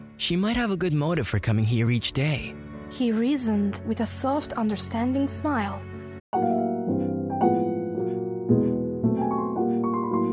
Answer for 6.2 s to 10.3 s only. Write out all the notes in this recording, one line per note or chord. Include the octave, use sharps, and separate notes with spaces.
A2 F#3 A#3 F#5
F5
E5
F5
G2 E3 G3 C4
G5
A2 F3 G#3 B3 F#5
A#2 F#3 A#3
E2 B2 G#3 B3
B2 F#3 A3 C4
G5
G#5
C#6
C6
A#2 G3 A#3 F#5
C#6
C6
B5
A2 F#3 A#3 C6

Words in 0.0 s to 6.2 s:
She might have a good motive for coming here each day. He reasoned with a soft, understanding smile.